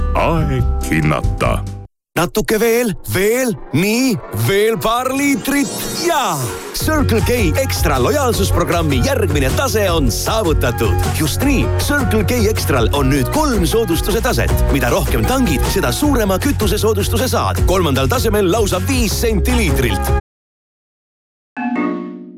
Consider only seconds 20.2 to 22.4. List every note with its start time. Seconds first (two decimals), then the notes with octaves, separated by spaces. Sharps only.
21.57 A#3 B3 C#4
21.75 F#3 D4 F4 G#4 B4 D#5